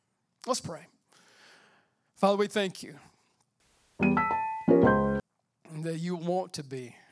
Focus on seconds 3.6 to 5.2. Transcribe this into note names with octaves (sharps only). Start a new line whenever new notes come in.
E2 G3 D#7
A5 E6 B6
A5
F3 C#4 G4 A#4
C#2 C5 C6 G6